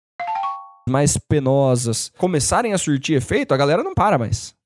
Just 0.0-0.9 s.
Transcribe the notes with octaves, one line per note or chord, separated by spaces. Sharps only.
F5
A5
G5
C#6